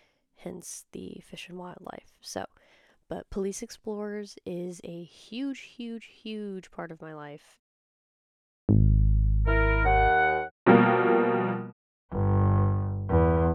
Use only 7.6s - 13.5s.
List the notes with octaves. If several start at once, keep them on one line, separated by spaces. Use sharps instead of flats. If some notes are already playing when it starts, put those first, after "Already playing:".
G#1
E4 A#4
D#2 F#5
B2 F3 G3 A#3 A#4
G1
E2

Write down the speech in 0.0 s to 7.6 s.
hence the fish and wildlife. So, but Police Explorers is a huge, huge, huge part of my life.